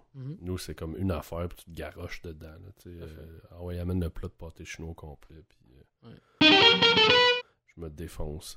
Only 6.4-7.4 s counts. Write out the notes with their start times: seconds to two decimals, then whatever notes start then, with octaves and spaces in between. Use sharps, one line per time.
6.42 D#4
6.52 G4
6.62 A#4
6.83 A#4
6.97 A4
7.10 B4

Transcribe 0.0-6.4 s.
Mhm. Nous, c'est comme une affaire, puis tu te garoches dedans. Là, euh, ah ouais, amène le plat de pâté chinois au complet, puis euh, Ouais.